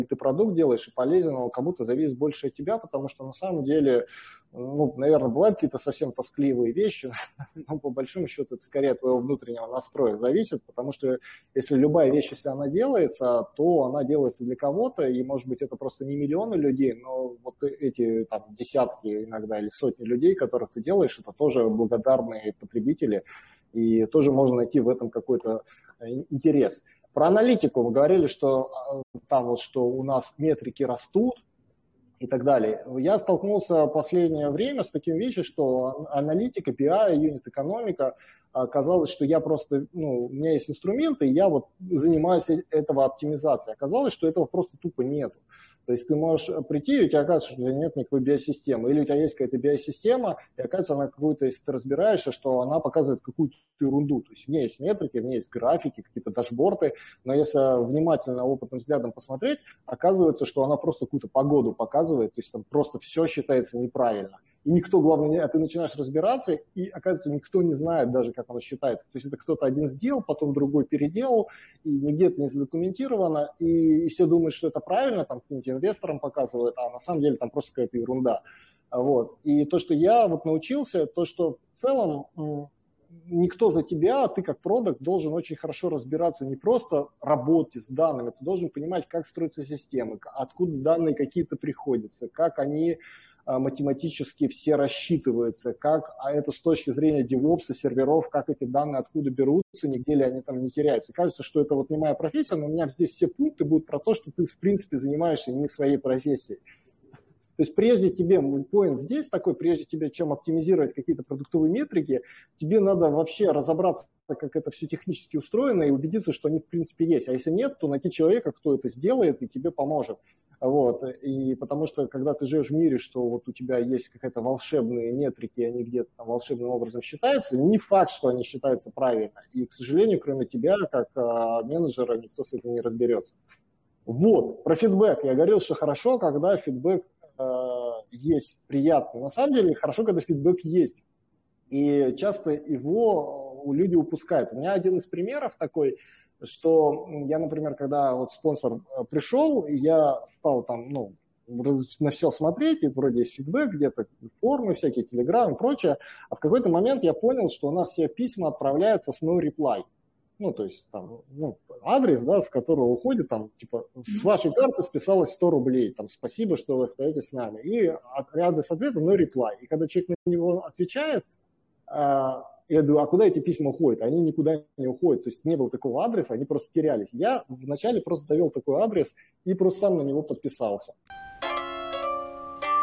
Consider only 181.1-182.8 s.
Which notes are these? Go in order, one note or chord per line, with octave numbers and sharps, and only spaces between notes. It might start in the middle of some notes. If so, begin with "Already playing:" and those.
Already playing: G5
C#4 F4 A4 E5
D5
E5
C#5
D5
D4 G4 D5